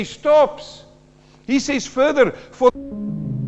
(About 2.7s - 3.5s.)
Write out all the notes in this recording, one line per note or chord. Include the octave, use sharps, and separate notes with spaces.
C#4
G#3
D#3
C3